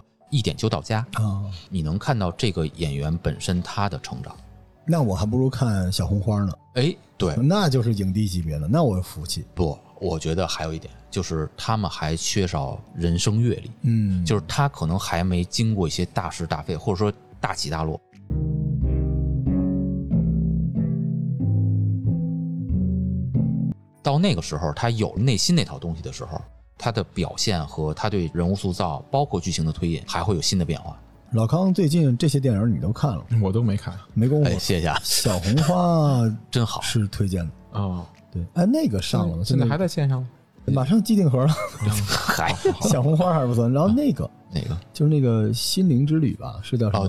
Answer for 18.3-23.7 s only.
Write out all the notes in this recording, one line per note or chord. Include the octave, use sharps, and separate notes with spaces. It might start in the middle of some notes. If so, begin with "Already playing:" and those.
Already playing: C#2 C3 D#3 G#3
C2 C3 D#3
C#2 C#3 F#3 C#4
C2 C3 E3 A3
C3 E3 A3
G#2 E3 C4
A2 E3 C4
E2 C3 F#3
C3 E3 A3 C4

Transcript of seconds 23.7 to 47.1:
到那个时候，他有内心那套东西的时候，他的表现和他对人物塑造，包括剧情的推演，还会有新的变化。老康最近这些电影你都看了，我都没看没工夫哎，。谢谢啊，小红花 真好。是推荐的，哦，对，哎，那个上了吗？现在还在在线上吗？马上机顶盒了，还，小红花还不错。然后那个那个就是那个心灵之旅吧，是叫什哦，么？